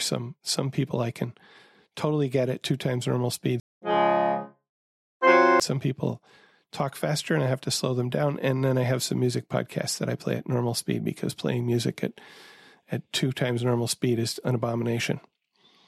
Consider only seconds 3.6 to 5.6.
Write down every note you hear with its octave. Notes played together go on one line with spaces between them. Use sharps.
C#3 F3 G#3
F#3 C4 F4 C5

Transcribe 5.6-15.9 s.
Some people talk faster and I have to slow them down. And then I have some music podcasts that I play at normal speed because playing music at, at two times normal speed is an abomination.